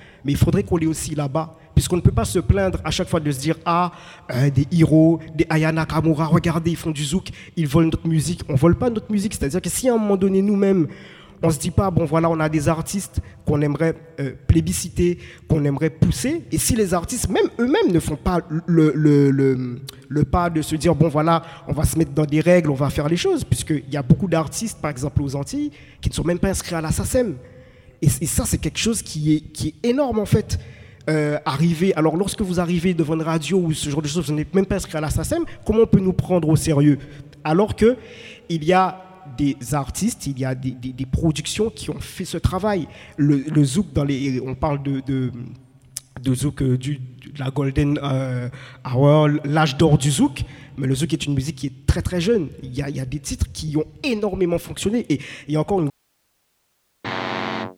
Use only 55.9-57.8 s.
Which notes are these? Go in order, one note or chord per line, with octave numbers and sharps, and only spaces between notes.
F#2 A2 C3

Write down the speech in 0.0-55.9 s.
mais il faudrait qu'on l'ait aussi là-bas. Puisqu'on ne peut pas se plaindre à chaque fois de se dire Ah, euh, des héros, des Ayana Kamura, regardez, ils font du zouk, ils volent notre musique. On ne vole pas notre musique. C'est-à-dire que si à un moment donné, nous-mêmes, on se dit pas, bon voilà, on a des artistes qu'on aimerait euh, plébisciter, qu'on aimerait pousser, et si les artistes, même eux-mêmes, ne font pas le, pas de se dire, bon voilà, on va se mettre dans des règles, on va faire les choses, puisqu'il y a beaucoup d'artistes, par exemple aux Antilles, qui ne sont même pas inscrits à la. Et, ça, c'est quelque chose qui est, qui énorme en fait. Euh, alors lorsque vous arrivez devant une radio ou ce genre de choses, vous n'êtes même pas inscrit à la SACEM, comment on peut nous prendre au sérieux? Alors que il y a des artistes, il y a des, productions qui ont fait ce travail. Le, zouk, on parle de, de, zouk euh, du, de la golden euh, hour, l'âge d'or du zouk, mais le zouk est une musique qui est très très jeune. Il y a, des titres qui ont énormément fonctionné et il y a encore une